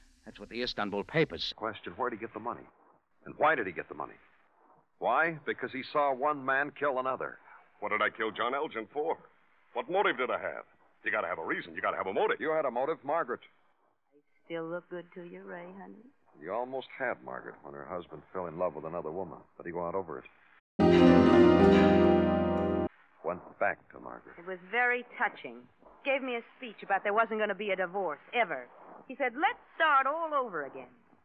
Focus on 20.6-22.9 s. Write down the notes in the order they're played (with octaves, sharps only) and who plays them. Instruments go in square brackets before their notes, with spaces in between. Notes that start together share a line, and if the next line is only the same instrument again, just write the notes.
[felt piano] F2 [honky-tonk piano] D#4 G4
[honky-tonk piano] C4
B3 D4
[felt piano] F2
[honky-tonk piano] D#4
D4 F4
[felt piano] G3 [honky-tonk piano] D#4 G4
[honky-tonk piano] D#4 G4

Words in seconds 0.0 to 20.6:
that's what the Istanbul papers. Question where'd he get the money? And why did he get the money? Why? Because he saw one man kill another. What did I kill John Elgin for? What motive did I have? You gotta have a reason. You gotta have a motive. You had a motive, Margaret. I still look good to you, Ray, honey? You almost had Margaret when her husband fell in love with another woman, but he got over it.